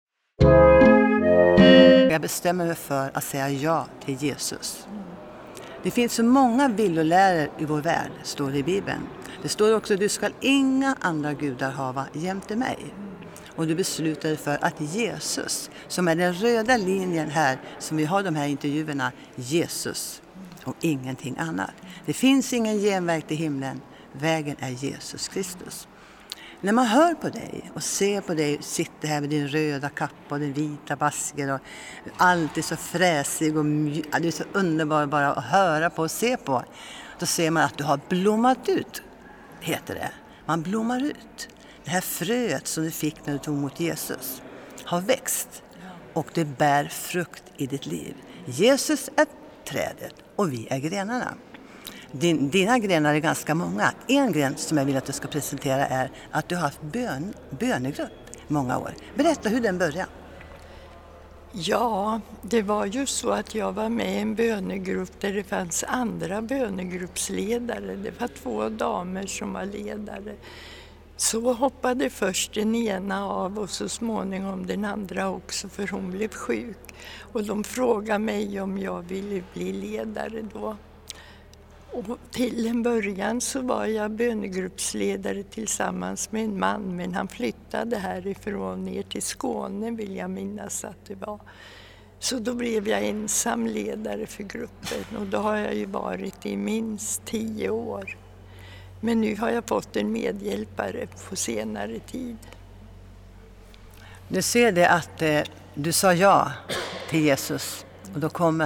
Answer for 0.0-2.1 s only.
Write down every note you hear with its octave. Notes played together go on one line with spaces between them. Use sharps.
C#2 C#3 E3 E4 G#4 C5
A3 B3 C4
F2 D#5
F#3 G3 C4